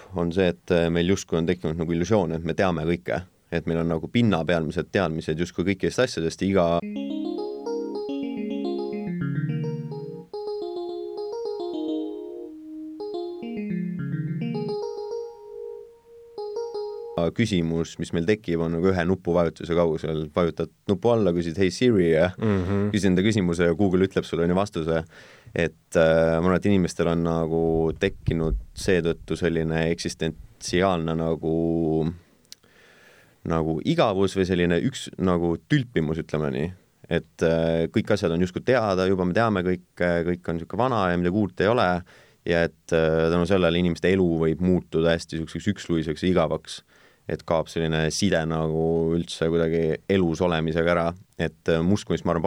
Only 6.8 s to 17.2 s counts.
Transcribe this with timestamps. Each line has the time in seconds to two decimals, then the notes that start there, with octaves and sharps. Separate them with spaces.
6.82 G#3
6.96 C#4
7.10 D#4
7.25 F4
7.38 G#4
7.66 A#4
7.95 G#4
8.09 C#4
8.23 A#3
8.37 G#3
8.50 C#4
8.65 F4
8.78 G#4
8.93 G#3
9.07 F3
9.21 C#3
9.35 D#3
9.49 A#3
9.64 A#4
9.91 G#4
10.33 G#4
10.47 G#4
10.62 F4
10.76 F4
10.89 F4
11.17 G#4
11.32 A#4
11.45 G#4
11.60 F4
11.73 D#4
11.88 D#4
13.00 G#4
13.14 F4
13.43 A#3
13.57 G#3
13.70 F3
13.99 C#3
14.12 D#3
14.27 F3
14.41 A#3
14.54 G#4
14.68 G#4
14.82 A#4
14.97 G#4
15.11 A#4
16.38 G#4
16.56 A#4
16.74 G#4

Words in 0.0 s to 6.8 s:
on see, et äh, meil justkui on tekkinud nagu illusioon, et me teame kõike. et meil on nagu pinnapealmised teadmised justkui kõikidest asjadest ja iga